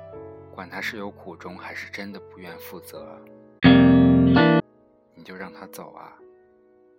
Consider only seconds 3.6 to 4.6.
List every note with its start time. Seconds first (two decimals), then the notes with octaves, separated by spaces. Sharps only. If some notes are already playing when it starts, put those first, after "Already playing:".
3.64 F2 C3 G3 A#3
4.36 E3 A#3 D4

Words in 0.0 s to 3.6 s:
管他是有苦衷还是真的不愿负责，